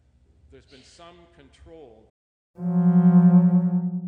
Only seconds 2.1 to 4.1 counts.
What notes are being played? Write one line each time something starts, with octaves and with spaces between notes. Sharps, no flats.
F3 F#3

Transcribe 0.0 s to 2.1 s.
there's been some control